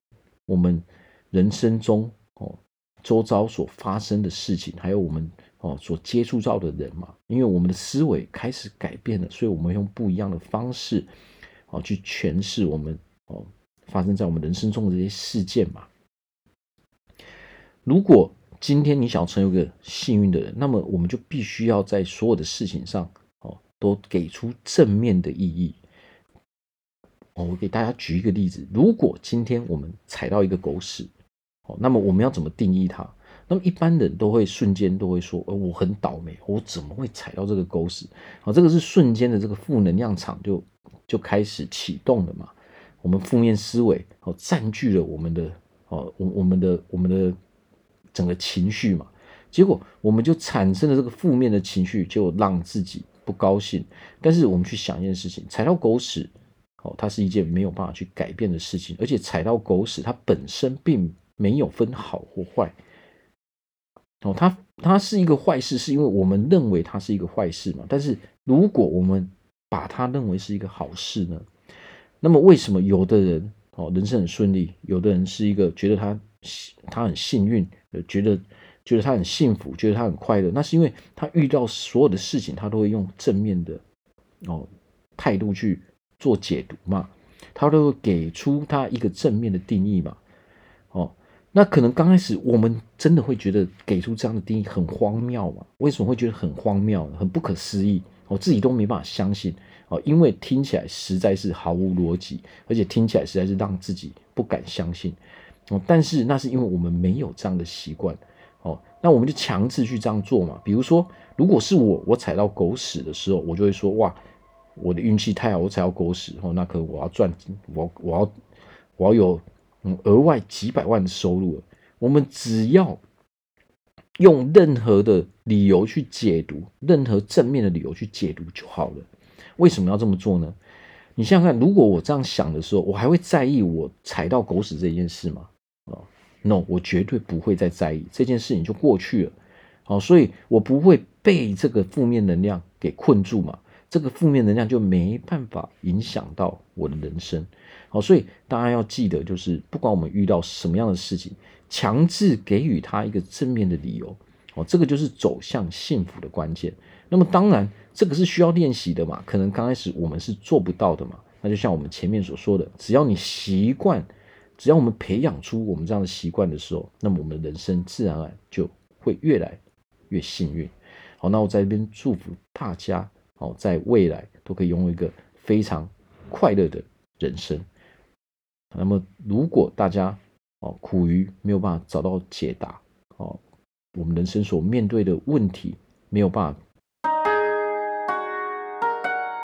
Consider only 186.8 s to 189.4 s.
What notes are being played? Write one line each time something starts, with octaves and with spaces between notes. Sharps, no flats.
D#4
G#4
F#4
A#4
F#5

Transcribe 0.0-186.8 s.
我们人生中哦周遭所发生的事情，还有我们哦所接触到的人嘛。因为我们的思维开始改变了，所以我们用不一样的方式哦去诠释我们哦发生在我们人生中的这些事件嘛。如果今天你想要成为一个幸运的人，那么我们就必须要在所有的事情上，哦，都给出正面的意义。哦，我给大家举一个例子：如果今天我们踩到一个狗屎，哦，那么我们要怎么定义它？那么一般人都会瞬间都会说：“呃，我很倒霉，我怎么会踩到这个狗屎？”哦，这个是瞬间的这个负能量场就就开始启动了嘛？我们负面思维哦占据了我们的哦，我我们的我们的。整个情绪嘛，结果我们就产生了这个负面的情绪，就让自己不高兴。但是我们去想一件事情，踩到狗屎，哦，它是一件没有办法去改变的事情，而且踩到狗屎，它本身并没有分好或坏。哦，它它是一个坏事，是因为我们认为它是一个坏事嘛。但是如果我们把它认为是一个好事呢？那么为什么有的人哦，人生很顺利，有的人是一个觉得他他很幸运？觉得觉得他很幸福，觉得他很快乐，那是因为他遇到所有的事情，他都会用正面的哦态度去做解读嘛，他都会给出他一个正面的定义嘛，哦，那可能刚开始我们真的会觉得给出这样的定义很荒谬嘛？为什么会觉得很荒谬、很不可思议？我自己都没办法相信哦，因为听起来实在是毫无逻辑，而且听起来实在是让自己不敢相信哦。但是那是因为我们没有这样的习惯哦，那我们就强制去这样做嘛。比如说，如果是我，我踩到狗屎的时候，我就会说哇，我的运气太好，我踩到狗屎哦，那可能我要赚，我我要我要有。嗯，额外几百万的收入了，我们只要用任何的理由去解读，任何正面的理由去解读就好了。为什么要这么做呢？你想想看，如果我这样想的时候，我还会在意我踩到狗屎这件事吗？哦，no，我绝对不会再在意这件事情，就过去了。好，所以我不会被这个负面能量给困住嘛。这个负面能量就没办法影响到我的人生，好，所以大家要记得，就是不管我们遇到什么样的事情，强制给予他一个正面的理由，哦，这个就是走向幸福的关键。那么当然，这个是需要练习的嘛，可能刚开始我们是做不到的嘛。那就像我们前面所说的，只要你习惯，只要我们培养出我们这样的习惯的时候，那么我们的人生自然而然就会越来越幸运。好，那我在这边祝福大家。哦，在未来都可以拥有一个非常快乐的人生。那么，如果大家哦苦于没有办法找到解答，哦，我们人生所面对的问题没有办法